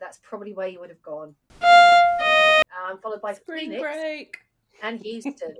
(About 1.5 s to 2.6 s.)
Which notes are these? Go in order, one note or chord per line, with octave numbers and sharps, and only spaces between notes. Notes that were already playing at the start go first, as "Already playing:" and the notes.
F5
D#5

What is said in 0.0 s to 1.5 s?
That's probably where you would have gone.